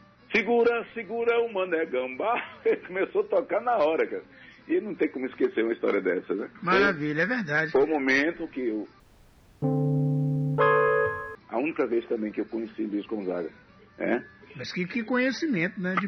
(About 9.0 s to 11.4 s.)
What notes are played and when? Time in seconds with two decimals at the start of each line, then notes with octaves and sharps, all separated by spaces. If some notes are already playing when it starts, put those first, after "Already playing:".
9.62 D3 C4
10.58 A4 B4 C#5 C6 D#6 G#6